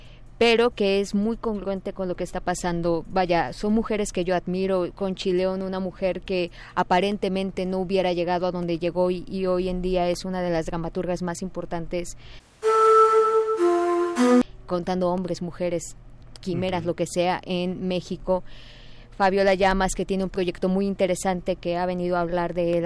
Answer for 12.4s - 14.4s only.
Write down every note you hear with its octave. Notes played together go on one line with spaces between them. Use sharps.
A4
F4
B3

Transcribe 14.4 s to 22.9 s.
contando hombres, mujeres, quimeras, uh -huh. lo que sea, en México. Fabiola Llamas, que tiene un proyecto muy interesante que ha venido a hablar de él